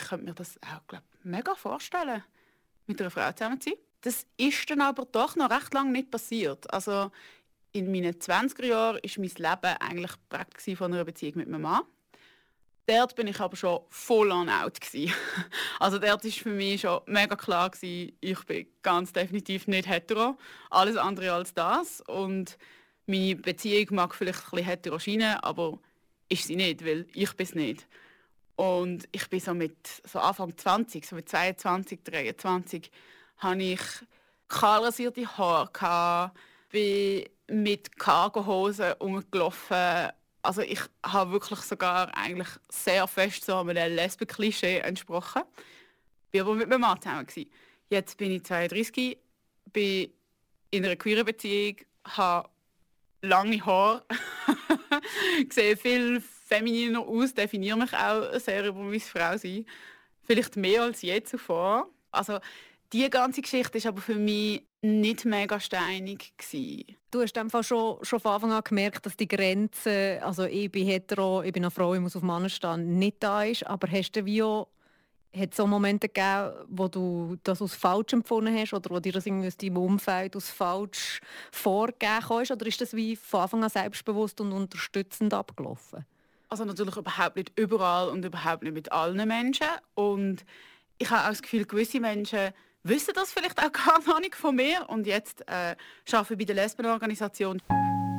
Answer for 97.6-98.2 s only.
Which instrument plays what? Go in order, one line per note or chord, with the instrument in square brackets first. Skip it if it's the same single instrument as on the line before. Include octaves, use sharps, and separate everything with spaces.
[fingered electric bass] A2 F#3 C#4 [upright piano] G#5